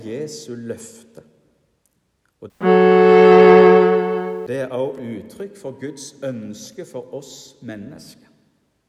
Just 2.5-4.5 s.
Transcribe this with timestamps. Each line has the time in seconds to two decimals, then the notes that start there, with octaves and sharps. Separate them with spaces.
2.62 F#3 A4